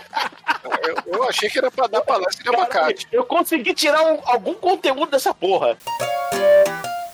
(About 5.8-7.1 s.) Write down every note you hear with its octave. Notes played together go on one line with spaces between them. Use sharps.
A#5
C#5 D#5 F5
G3 C#4 F4 D5
E3 G4
F5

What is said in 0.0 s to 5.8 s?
Eu, eu achei que era pra dar palestra de abacate. Eu consegui tirar um- algum conteúdo dessa porra.